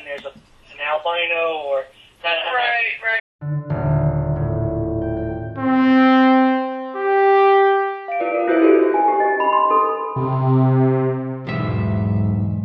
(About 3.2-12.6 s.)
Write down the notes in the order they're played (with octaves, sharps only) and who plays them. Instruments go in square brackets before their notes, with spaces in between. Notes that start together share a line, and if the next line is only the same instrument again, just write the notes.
[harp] D3
D#1
A2
G5
G5
[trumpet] C4
G4
[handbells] F5 D7
F4 B4 D5
A#4
E4 F#4 B4 C5 E5 D7
G4 A4 B4 D#5
[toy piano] G#5
G4
D#5
B5
C6
A4
[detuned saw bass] C3
[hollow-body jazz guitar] B1 E2 E5 [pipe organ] G#2